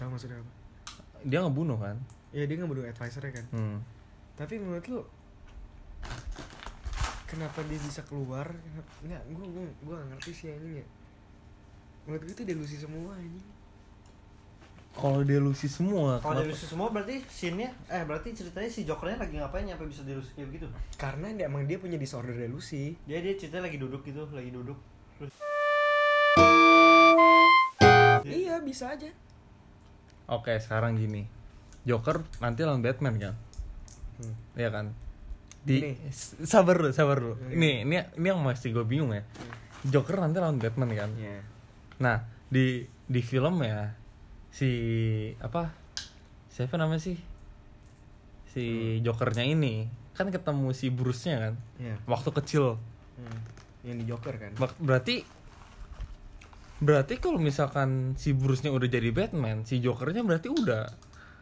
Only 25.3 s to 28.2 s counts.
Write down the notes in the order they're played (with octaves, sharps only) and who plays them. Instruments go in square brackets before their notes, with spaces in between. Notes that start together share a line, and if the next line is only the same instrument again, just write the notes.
[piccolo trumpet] D5
[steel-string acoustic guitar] E4 A#4 [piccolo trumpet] D6
[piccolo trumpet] C6
[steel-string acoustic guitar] A#2 G#4 F#5 [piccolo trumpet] G5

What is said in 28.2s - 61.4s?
dia, iya bisa aja Oke, sekarang gini. Joker nanti lawan Batman kan? Hmm. Iya kan? Di. S- sabar dulu, sabar dulu. Hmm. Ini ini ini yang masih gue bingung ya. Joker nanti lawan Batman kan? ya Nah, di di film ya si apa? Siapa namanya sih? Si Jokernya ini kan ketemu si Bruce-nya kan? ya Waktu kecil. Hmm. yang di Joker kan Berarti berarti kalau misalkan si Bruce-nya udah jadi Batman, si Jokernya berarti udah